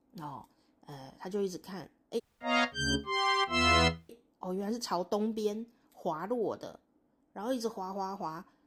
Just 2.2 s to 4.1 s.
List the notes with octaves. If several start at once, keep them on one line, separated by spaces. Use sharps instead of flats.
B3 C#5 D#5 F5 A#5
D2 C#3 G6
G4 C6
E2 B3 F4 E5 C6 E6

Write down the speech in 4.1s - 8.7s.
哦，原来是朝东边滑落的，然后一直滑滑滑，